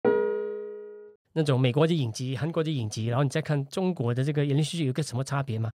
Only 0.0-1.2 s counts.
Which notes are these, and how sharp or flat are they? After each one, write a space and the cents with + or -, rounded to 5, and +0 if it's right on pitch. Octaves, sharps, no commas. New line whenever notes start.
G#3 +10 A#4 +40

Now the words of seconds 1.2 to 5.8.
那种美国的影集、韩国的影集，然后你再看中国的这个连续剧，有个什么差别吗？